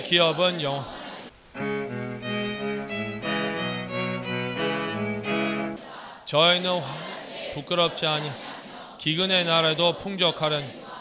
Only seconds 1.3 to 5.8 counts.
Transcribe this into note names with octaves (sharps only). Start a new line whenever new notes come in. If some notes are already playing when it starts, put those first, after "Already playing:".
C#3 G#3
B2 G#3
B2 G#3 D#5
C#3 G#3
A2 G#3 E5
C#3 E3 G#3 D#5
B2 F#3 D#5
B2 F#3 C#5
B2 F#3 B4
C#3 E3 G#3
A2 G#3
C#3 E3 G#3 G#4